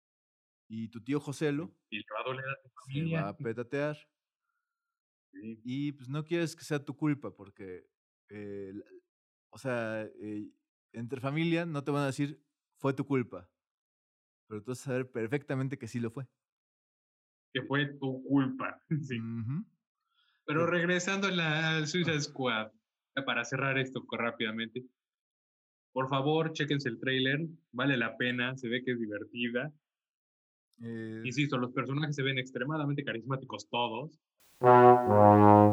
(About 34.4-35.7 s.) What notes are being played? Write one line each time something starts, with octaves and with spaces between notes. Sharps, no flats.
B2
G#2